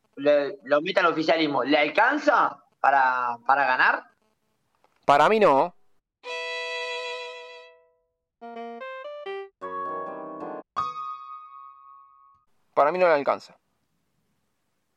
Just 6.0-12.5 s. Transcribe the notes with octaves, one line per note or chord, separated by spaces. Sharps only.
B4 E5
A#3
A#3
C5
D5
G4
F#2 C#5 B5
D#3 E3
G3 C4
D3 D#3 F3 G#3
C#6 D#6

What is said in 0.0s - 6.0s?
le, lo mete al oficialismo, ¿le alcanza para, para ganar? Para mí no,